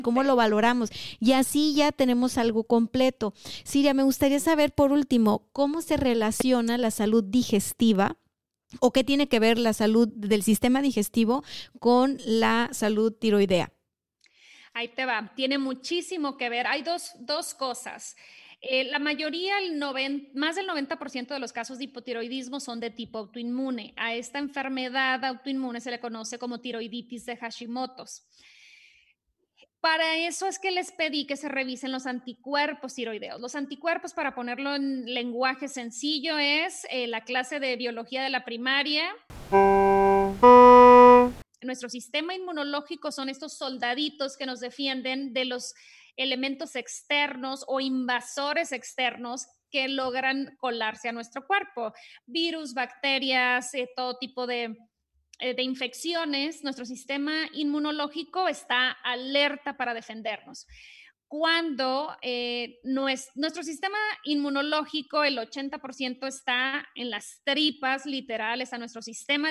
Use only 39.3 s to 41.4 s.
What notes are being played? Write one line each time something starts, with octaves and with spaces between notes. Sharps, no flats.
G3
B3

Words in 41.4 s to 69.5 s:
Nuestro sistema inmunológico son estos soldaditos que nos defienden de los elementos externos o invasores externos que logran colarse a nuestro cuerpo. Virus, bacterias, eh, todo tipo eh, de infecciones. Nuestro sistema inmunológico está alerta para defendernos cuando eh, nuestro sistema inmunológico, el 80% está en las tripas literales, a nuestro sistema